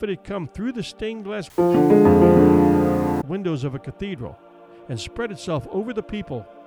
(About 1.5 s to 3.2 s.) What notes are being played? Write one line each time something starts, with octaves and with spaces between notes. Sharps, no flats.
F3
D3
G#3
F2
F3
D3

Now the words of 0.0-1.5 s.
it had come through the stained glass